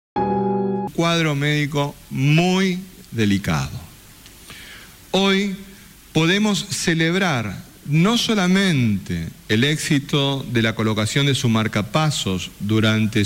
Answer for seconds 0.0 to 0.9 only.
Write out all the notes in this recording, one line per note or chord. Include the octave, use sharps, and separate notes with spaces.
B2 G3 B3 G#5